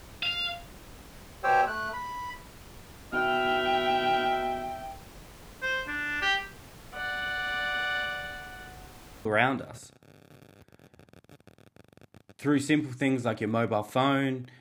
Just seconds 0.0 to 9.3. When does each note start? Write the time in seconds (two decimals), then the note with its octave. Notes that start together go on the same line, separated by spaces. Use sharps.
0.23 F5
1.44 B2 G4 C5 C#5 G5 E6
1.68 A3 F#6
1.93 B5
3.13 B2 E5 G5 F6
5.62 C5
5.88 D4
6.22 G4
6.94 D5 F#5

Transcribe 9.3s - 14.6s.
around us. Through simple things like your mobile phone,